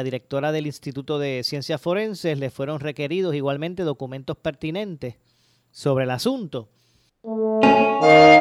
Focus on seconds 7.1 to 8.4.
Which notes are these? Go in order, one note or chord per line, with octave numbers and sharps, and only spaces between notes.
A3
C#4
D#3 F5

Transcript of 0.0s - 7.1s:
directora del Instituto de Ciencias Forenses le fueron requeridos igualmente documentos pertinentes sobre el asunto.